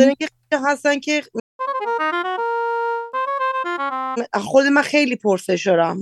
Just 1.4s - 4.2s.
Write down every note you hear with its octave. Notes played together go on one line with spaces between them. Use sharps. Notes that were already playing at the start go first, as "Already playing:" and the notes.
C5
C#5
C5
G#4
A#4
D#4
F4
F#4
A#4
C5
C#5
C5
C5
F4
C#4
C4